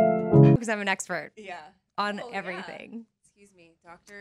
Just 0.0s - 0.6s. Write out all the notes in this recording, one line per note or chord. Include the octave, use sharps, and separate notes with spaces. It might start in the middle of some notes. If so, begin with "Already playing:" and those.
Already playing: F3 A3 E5 F5
C#3 E3 G#3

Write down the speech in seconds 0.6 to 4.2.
Because I'm an expert Yeah. on Oh, everything. Excuse Excuse me, doctor.